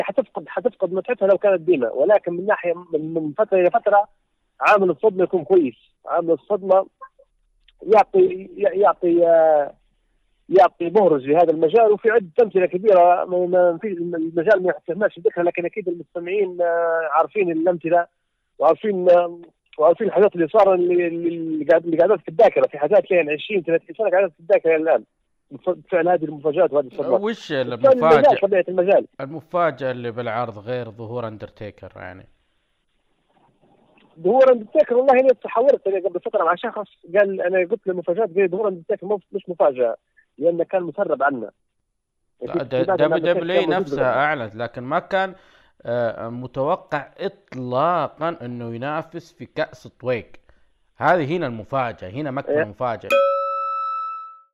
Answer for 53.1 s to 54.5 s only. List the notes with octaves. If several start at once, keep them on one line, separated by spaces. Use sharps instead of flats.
C#5 E6 D#7